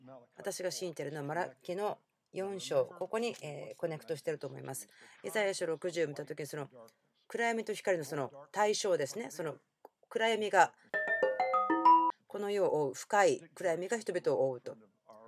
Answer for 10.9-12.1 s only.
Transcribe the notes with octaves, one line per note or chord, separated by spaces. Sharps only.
D#5
E5
C5
F#5
D#6
E4
B5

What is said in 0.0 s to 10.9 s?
私が信じているのはマラキの 4章、ここに コネクトしていると思います。イザヤ書60を見たときに、その 暗闇と光のその対象ですね、その暗闇が